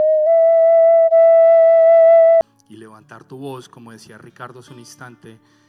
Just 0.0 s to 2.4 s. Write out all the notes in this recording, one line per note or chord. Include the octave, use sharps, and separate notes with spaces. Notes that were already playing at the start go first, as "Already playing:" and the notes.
Already playing: D#5
E5
E5